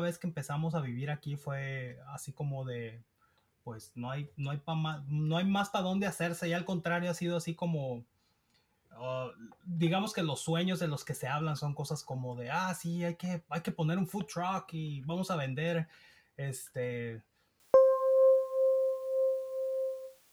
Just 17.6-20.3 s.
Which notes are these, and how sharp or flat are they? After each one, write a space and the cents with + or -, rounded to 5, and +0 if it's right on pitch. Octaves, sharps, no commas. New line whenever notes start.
C5 +15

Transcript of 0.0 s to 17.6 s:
vez que empezamos a vivir aquí fue así como de, pues no hay, no hay, pa más, no hay más para dónde hacerse. Y al contrario, ha sido así como, ah, digamos que los sueños de los que se hablan son cosas como de, ah, sí, hay que, hay que poner un food truck y vamos a vender este